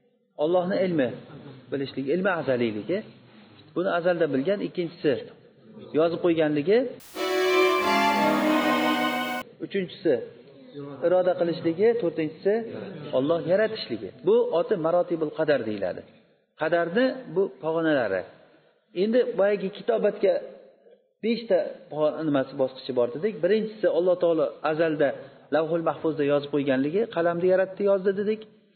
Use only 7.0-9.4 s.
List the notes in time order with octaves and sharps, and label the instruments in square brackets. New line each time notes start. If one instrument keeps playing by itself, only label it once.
[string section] E4 F#4 D5
[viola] C5 D6
[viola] G#3 C#4 [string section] D5 F5 A5
[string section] E2 D#4
[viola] C5 F#5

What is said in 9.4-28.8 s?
uchinchisi iroda qilishligi to'rtinchisi olloh yaratishligi bu oti marotibul qadar deyiladi. Qadarni bu pog'onalari. Endi boyagi kitobatga beshta nimasi bosqichi bor dedik. Birinchisi alloh taolo azalda lavhul mahfuzda yozib qo'yganligi qalamni yaratdi yozdi dedik.